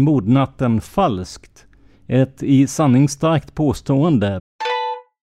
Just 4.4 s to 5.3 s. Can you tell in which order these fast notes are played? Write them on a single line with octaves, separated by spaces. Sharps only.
A5 B4 B5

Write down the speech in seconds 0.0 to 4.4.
mordnatten falskt” Ett i sanning starkt påstående